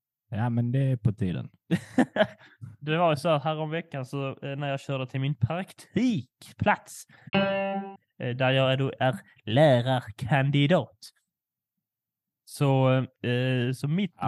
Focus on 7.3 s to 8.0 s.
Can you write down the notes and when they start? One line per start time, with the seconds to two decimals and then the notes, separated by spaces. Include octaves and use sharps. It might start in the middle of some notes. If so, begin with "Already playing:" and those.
7.34 G3